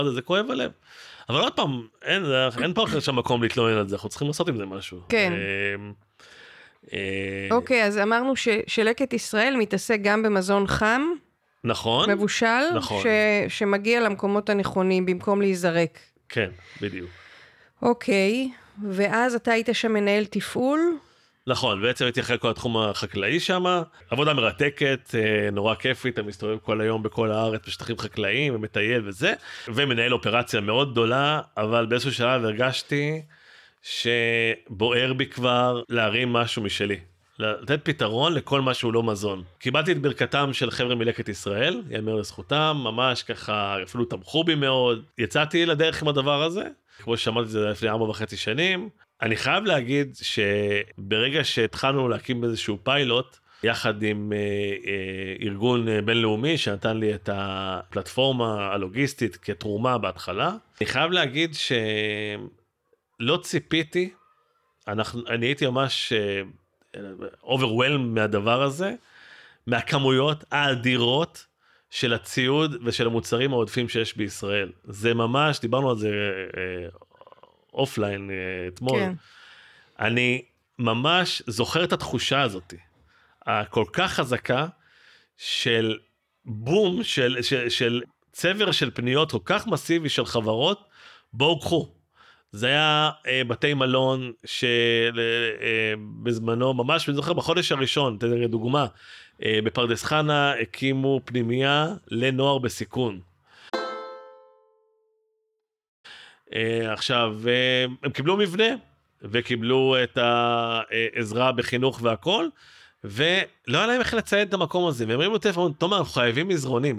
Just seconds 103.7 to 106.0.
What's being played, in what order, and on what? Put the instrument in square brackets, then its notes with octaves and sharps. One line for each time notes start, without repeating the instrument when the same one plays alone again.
[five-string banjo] A4 C5